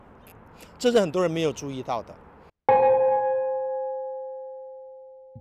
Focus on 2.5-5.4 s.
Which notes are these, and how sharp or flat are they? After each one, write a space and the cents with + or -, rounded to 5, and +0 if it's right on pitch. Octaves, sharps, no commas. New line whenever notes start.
C5 +0 G#5 +0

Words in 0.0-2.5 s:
这是很多人没有注意到的。